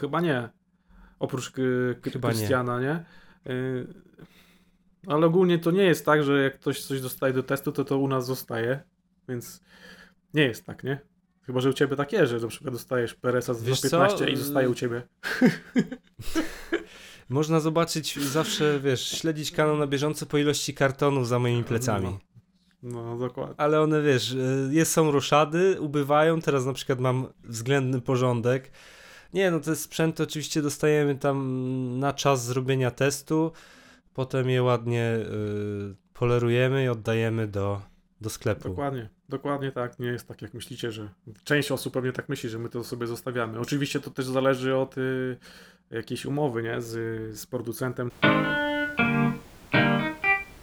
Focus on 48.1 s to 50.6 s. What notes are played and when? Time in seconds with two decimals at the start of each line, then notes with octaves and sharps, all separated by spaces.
48.24 D#3 G#3 C4 D4
48.44 D4
48.99 D3 G3 A#3
49.74 D3 G3 A#3 D#4
49.99 D#4
50.24 G4